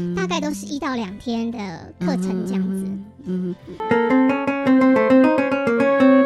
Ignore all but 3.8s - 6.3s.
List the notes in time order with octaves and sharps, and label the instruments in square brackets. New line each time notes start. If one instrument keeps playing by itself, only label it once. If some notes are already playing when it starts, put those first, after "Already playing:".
Already playing: [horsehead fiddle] A4
[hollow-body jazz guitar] A#3
C4
C#4
C#4
[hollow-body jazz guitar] C4 [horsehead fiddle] C5
[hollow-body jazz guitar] C4
A3
C4
D#4
C#4
C#4
A#3
[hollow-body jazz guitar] C#4 [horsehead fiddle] C#5
[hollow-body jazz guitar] C4